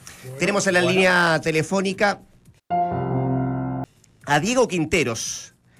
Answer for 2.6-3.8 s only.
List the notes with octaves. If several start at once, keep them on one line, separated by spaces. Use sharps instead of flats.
F3 F5
C2
C3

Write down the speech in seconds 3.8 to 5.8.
a Diego Quinteros,